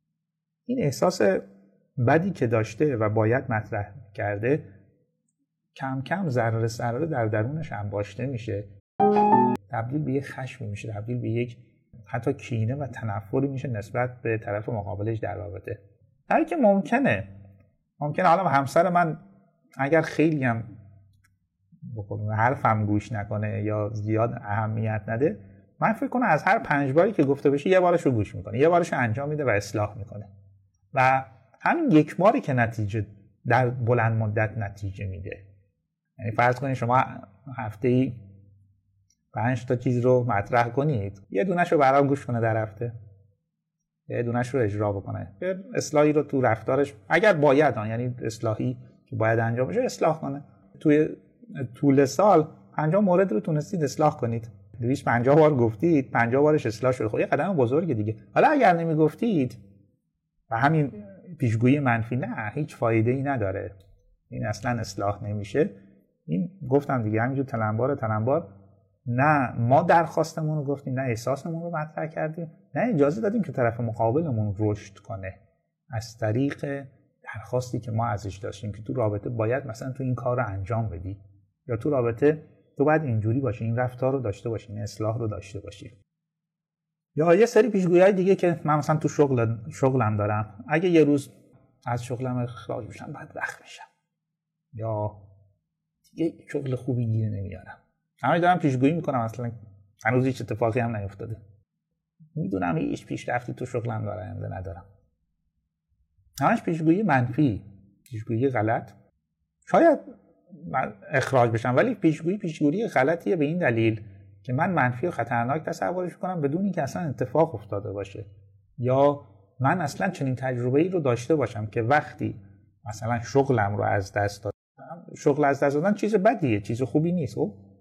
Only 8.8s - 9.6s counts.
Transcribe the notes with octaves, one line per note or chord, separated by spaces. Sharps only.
G#3 G5
G#5
B2 A5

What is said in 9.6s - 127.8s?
تبدیل به یک خشمی میشه تبدیل به یک حتی کینه و تنفری میشه نسبت به طرف مقابلش در رابطه. هر که ممکنه ممکنه حالا همسر من اگر خیلی هم حرفم گوش نکنه یا زیاد اهمیت نده من فکر کنم از هر پنج باری که گفته بشه یه بارش رو گوش می‌کنه یه بارش رو انجام میده و اصلاح می‌کنه. و همین یک باری که نتیجه در بلند مدت نتیجه میده. یعنی فرض کنید شما هفته ای پنج تا چیز رو مطرح کنید یه دونش رو برام گوش کنه در هفته. یه دونش رو اجرا بکنه. یه اصلاحی رو تو رفتارش اگر باید آن یعنی اصلاحی که باید انجام بشه اصلاح کنه. توی طول سال پنجاه مورد رو تونستید اصلاح کنید. 250 بار گفتید 50 بارش اصلاح شده. خب یه قدم بزرگه دیگه. حالا اگر نمی‌گفتید و همین پیشگویی منفی نه هیچ فایده ای نداره. این اصلا اصلاح نمیشه. این گفتم دیگه همینجور تلمبار تلمبار. نه ما درخواستمون رو گفتیم نه احساسمون رو مطرح کردیم نه اجازه دادیم که طرف مقابلمون رشد کنه. از طریق درخواستی که ما ازش داشتیم که تو رابطه باید مثلا تو این کار رو انجام بدی یا تو رابطه تو باید اینجوری باشی این رفتار رو داشته باشی این اصلاح رو داشته باشی. یا یه سری پیشگویی های دیگه که من مثلا تو شغل شغلم دارم. اگه یه روز از شغلم اخراج بشم بعد وقت میشم. یا یه شغل خوبی گیر نمیارم. همه دارم پیشگویی می‌کنم اصلا هنوز هیچ اتفاقی هم نیفتاده. می‌دونم هیچ پیشرفتی تو شغلم داره ندارم. همش پیشگویی منفی. پیشگویی غلط. شاید من اخراج بشم ولی پیشگویی پیشگویی غلطیه به این دلیل. که من منفی و خطرناک تصورش کنم بدون اینکه اصلا اتفاق افتاده باشه. یا من اصلا چنین تجربه ای رو داشته باشم که وقتی مثلا شغلم رو از دست دادم شغل از دست دادن چیز بدیه چیز خوبی نیست خب؟